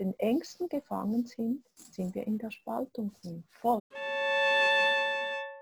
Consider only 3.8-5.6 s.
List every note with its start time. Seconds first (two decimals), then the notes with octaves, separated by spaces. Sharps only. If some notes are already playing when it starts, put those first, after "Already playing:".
3.96 C#5 A5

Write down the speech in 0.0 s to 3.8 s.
den Ängsten gefangen sind, sind wir in der Spaltung drin. Voll.